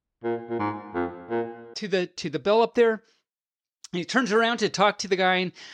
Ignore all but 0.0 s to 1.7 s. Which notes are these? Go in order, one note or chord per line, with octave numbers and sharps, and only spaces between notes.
A#2
A#2
G#2
F2
A#2